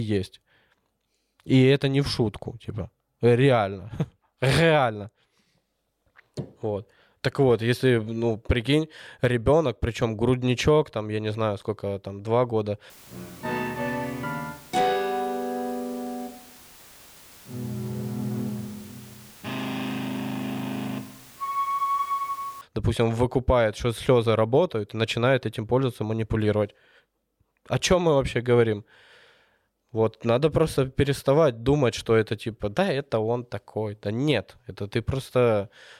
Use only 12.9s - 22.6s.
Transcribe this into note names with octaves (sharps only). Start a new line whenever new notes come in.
B1 F2
D#2 B2 F#3 G#3 A3 B3 D#4 A5
C#3 B3 D5 A5
D#2 D4 F5 B5 F6
G3 B3 G#4 F#5
F#1 G#2 B2
G#2 C3
C#6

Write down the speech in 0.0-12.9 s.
есть. И это не в шутку, типа, реально, реально. Вот. Так вот, если, ну, прикинь, ребенок, причем грудничок, там, я не знаю, сколько там, два года,